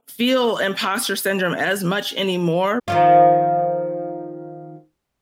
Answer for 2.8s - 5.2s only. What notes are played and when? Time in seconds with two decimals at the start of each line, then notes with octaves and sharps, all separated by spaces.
2.88 D#3 F3 F4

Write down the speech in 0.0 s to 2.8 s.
feel imposter syndrome as much anymore